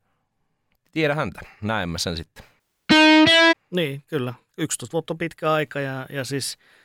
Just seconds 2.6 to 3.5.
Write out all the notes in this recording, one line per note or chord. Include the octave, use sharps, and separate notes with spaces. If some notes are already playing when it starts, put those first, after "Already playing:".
D#4
E4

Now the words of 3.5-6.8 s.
Niin, kyllä. 11 vuotta on pitkä aika ja, ja siis